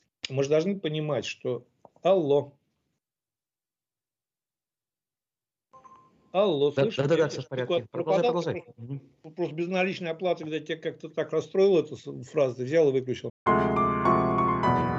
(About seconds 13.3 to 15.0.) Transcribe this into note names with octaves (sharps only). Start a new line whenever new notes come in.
D2 C3 F3 G#3 C6
D6
D2 C3 F3 G#3 C#6
C#6
C6
F#1 E2 B2 B5